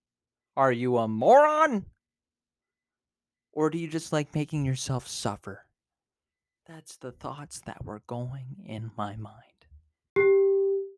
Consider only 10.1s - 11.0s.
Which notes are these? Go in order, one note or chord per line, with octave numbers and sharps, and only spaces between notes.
G4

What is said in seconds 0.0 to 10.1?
Are you a moron? Or do you just like making yourself suffer? That's the thoughts that were going in my mind.